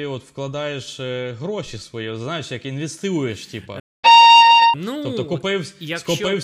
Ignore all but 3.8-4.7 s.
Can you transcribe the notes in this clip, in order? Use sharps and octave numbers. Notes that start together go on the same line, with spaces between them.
A#5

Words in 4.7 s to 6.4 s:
Ну, тобто купив якщо... скупив